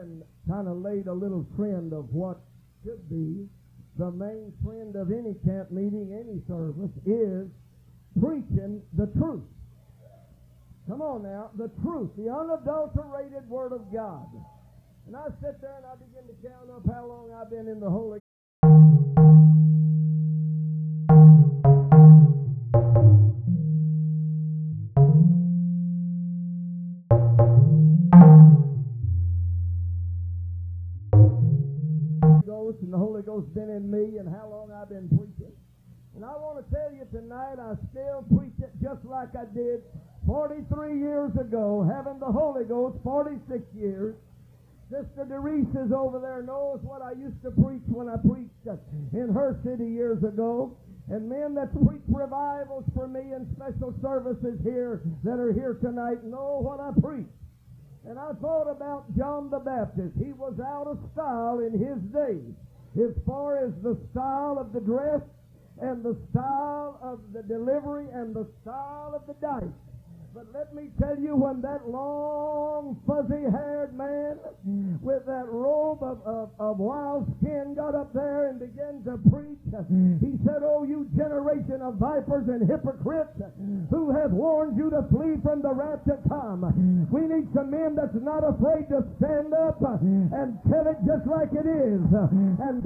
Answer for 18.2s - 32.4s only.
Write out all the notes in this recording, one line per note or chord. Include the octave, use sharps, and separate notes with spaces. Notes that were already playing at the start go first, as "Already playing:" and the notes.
D#3
C#3
D#3
D#3
C#3
C#3
D#3
C#3
A#2
A#2
A#2
G#2
A#2
F3
D#3
G#2
A#2
C#3
D#3
F3
A#2
A#2
C#3
D#3
F3
F3
D#3
C#3
A#2
F2
G#2
G#2
A#2
D#3
C#3
D#3
C#3
D#3
D#3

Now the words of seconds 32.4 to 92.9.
Ghost and the Holy Ghost been in me and how long I've been preaching. And I want to tell you tonight, I still preach it just like I did 43 years ago, having the Holy Ghost 46 years. Sister Derice is over there knows what I used to preach when I preached in her city years ago. And men that preach revivals for me and special services here that are here tonight know what I preach. And I thought about John the Baptist. He was out of style in his day as far as the style of the dress and the style of the delivery and the style of the dice. But let me tell you, when that long, fuzzy-haired man with that robe of, of, of wild skin got up there and began to preach, he said, Oh, you generation of vipers and hypocrites who have warned you to flee from the wrath to come. We need some men that's not afraid to stand up and tell it just like it is and